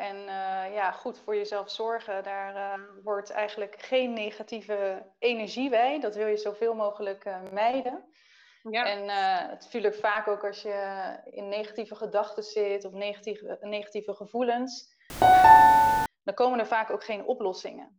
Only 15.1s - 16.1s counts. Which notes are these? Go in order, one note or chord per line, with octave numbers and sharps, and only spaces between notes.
F#5
A5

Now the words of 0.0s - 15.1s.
En uh, ja, goed voor jezelf zorgen, daar uh, wordt eigenlijk geen negatieve energie bij. Dat wil je zoveel mogelijk uh, mijden. Ja. En het natuurlijk vaak ook als je in negatieve gedachten zit of negatieve, negatieve gevoelens,